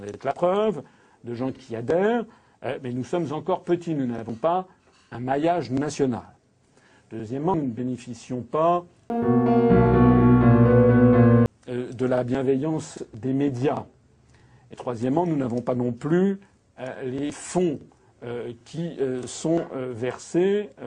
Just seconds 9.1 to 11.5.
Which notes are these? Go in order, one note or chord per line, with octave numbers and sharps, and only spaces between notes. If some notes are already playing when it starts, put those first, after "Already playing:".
Already playing: A#3
B2
A#3
B1
B2
B2
A#2
B3
B3
A#2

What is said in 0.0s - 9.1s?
êtes la preuve, de gens qui adhèrent, euh, mais nous sommes encore petits, nous n'avons pas un maillage national. Deuxièmement, nous ne bénéficions pas